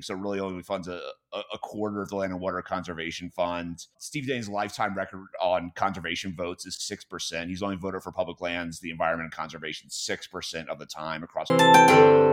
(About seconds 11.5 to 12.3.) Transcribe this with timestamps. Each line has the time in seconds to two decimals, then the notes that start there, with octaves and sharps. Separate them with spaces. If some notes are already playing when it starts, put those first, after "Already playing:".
Already playing: C3 E3 C6
11.59 A5
11.74 G5
11.88 G2 D3 G3 C4 G5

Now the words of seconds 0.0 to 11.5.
So, really, only funds a, a quarter of the Land and Water Conservation Fund. Steve Daines' lifetime record on conservation votes is 6%. He's only voted for public lands, the environment, and conservation 6% of the time across